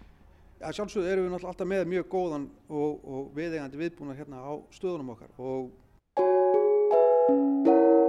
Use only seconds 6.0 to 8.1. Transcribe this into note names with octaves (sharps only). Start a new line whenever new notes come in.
F#4 C#5 G#5
G#4
B4 E5 G#5
C#4
E4 A#4 C#5 F#5